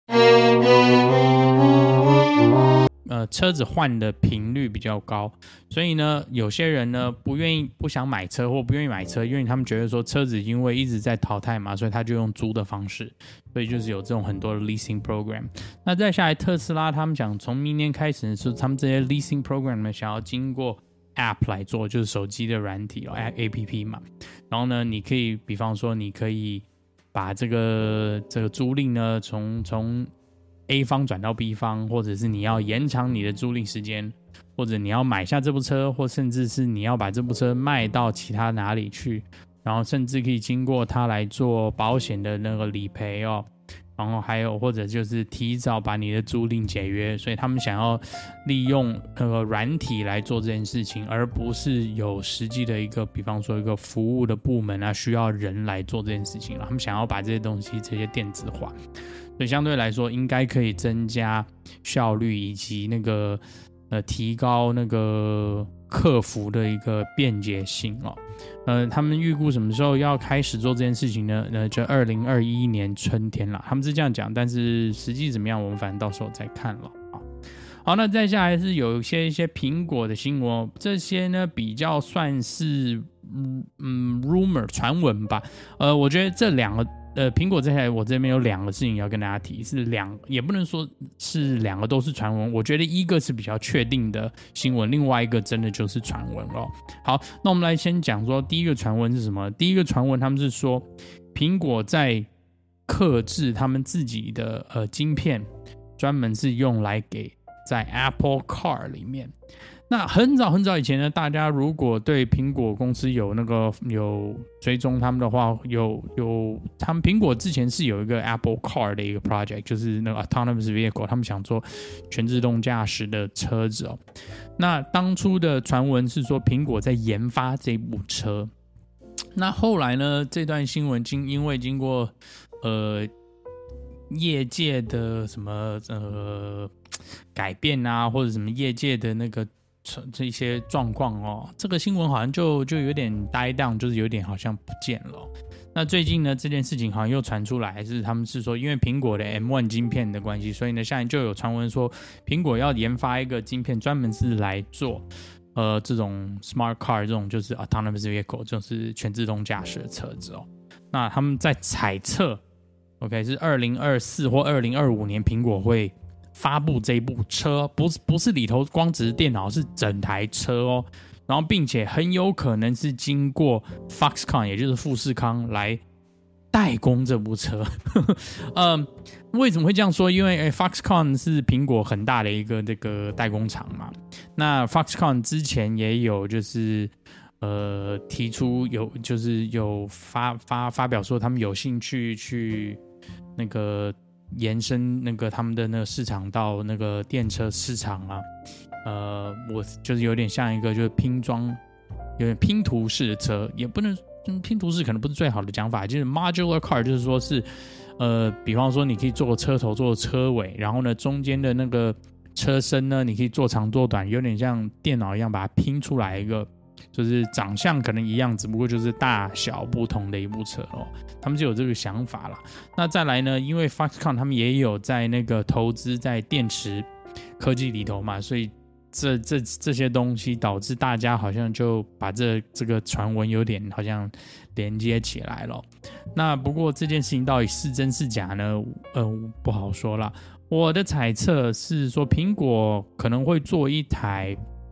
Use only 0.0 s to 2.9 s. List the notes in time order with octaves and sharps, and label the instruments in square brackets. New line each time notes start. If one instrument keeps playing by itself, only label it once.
[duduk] B2 [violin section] A#3
[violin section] B3
[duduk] C3 [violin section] C4
[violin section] C#4
[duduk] C#3 [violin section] D4
[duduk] A#2
[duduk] C3 [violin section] D#4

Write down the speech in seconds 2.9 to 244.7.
呃车子换的频率比较高，所以呢，有些人呢不愿意不想买车或不愿意买车，因为他们觉得说车子因为一直在淘汰嘛，所以他就用租的方式，所以就是有这种很多的 leasing program。那再下来特斯拉，他们想从明年开始是他们这些 leasing program 呢想要经过 app 来做，就是手机的软体哦，app 嘛。然后呢，你可以比方说你可以把这个这个租赁呢从从 A 方转到 B 方，或者是你要延长你的租赁时间，或者你要买下这部车，或甚至是你要把这部车卖到其他哪里去，然后甚至可以经过它来做保险的那个理赔哦，然后还有或者就是提早把你的租赁解约，所以他们想要利用那个软体来做这件事情，而不是有实际的一个，比方说一个服务的部门啊，需要人来做这件事情。他们想要把这些东西这些电子化。所以相对来说，应该可以增加效率，以及那个呃提高那个客服的一个便捷性哦。呃，他们预估什么时候要开始做这件事情呢？呃，就二零二一年春天了。他们是这样讲，但是实际怎么样，我们反正到时候再看了。好，那再下来是有一些一些苹果的新闻，这些呢比较算是 嗯嗯 rumor 传闻吧。呃，我觉得这两个。呃，苹果这台我这边有两个事情要跟大家提，是两也不能说是两个都是传闻，我觉得一个是比较确定的新闻，另外一个真的就是传闻哦。好，那我们来先讲说第一个传闻是什么？第一个传闻他们是说苹果在克制他们自己的呃晶片，专门是用来给 在 Apple Car 里面。那很早很早以前呢，大家如果对苹果公司有那个有追踪他们的话，有有他们苹果之前是有一个 Apple Car 的一个 project，就是那个 autonomous vehicle，他们想做 全自动驾驶的车子哦。那当初的传闻是说苹果在研发这部车，那后来呢，这段新闻经因为经过呃业界的什么呃改变啊，或者什么业界的那个。这一些状况哦，这个新闻好像就就有点呆档就是有点好像不见了。那最近呢，这件事情好像又传出来，是他们是说，因为苹果的 M1 晶片的关系，所以呢，现在就有传闻说，苹果要研发一个晶片，专门是来做 呃这种 smart car 这种就是 autonomous vehicle，就是全自动驾驶的车子哦。那他们在猜测，OK，是二零二四或二零二五年苹果会。发布这部车不是不是里头光只是电脑，是整台车哦，然后并且很有可能是经过 Foxconn，也就是富士康来 代工这部车。嗯，为什么会这样说？因为 Foxconn 是苹果很大的一个这个代工厂嘛。那 Foxconn 之前也有就是 呃提出有就是有发发发表说他们有兴趣去那个。延伸那个他们的那个市场到那个电车市场啊，呃，我就是有点像一个就是拼装，有点拼图式的车，也不能 拼图式可能不是最好的讲法，就是 modular car，就是说是，呃，比方说你可以做个车头，做个车尾，然后呢中间的那个车身呢，你可以做长做短，有点像电脑一样把它拼出来一个。就是长相可能一样，只不过就是大小不同的一部车哦。他们就有这个想法了。那再来呢？因为 Foxconn 他们也有在那个投资在电池 科技里头嘛，所以这这这些东西导致大家好像就把这这个传闻有点好像连接起来了。那不过这件事情到底是真是假呢？呃，不好说了。我的猜测是说，苹果可能会做一台。